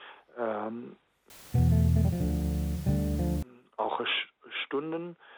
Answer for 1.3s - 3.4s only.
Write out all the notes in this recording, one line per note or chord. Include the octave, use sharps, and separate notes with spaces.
E2 B2 B3
A3
A3
G3
F3
D2 D3
D2 D3 G3
F3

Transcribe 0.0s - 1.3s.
ähm,